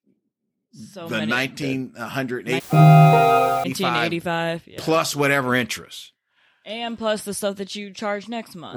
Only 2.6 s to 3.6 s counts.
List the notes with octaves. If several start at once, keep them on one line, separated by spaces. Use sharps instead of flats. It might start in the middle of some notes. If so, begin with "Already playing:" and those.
C3 D#3 F5 G5 D#6
A#4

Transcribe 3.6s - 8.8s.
1985 yeah. plus whatever interest. and plus the stuff that you charge next month.